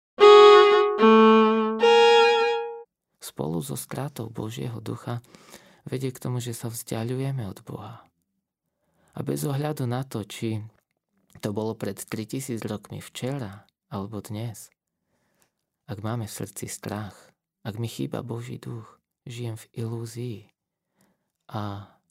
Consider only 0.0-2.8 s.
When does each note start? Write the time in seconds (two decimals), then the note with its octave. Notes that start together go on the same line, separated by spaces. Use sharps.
0.20 F#4 G#4
0.99 A3
1.81 A#4 G#5